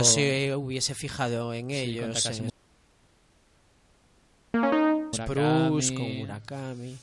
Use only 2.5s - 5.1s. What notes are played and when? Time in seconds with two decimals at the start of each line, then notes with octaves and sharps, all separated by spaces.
4.54 A#3
4.63 C#4
4.72 D#4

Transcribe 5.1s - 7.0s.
Spruce, con Murakami.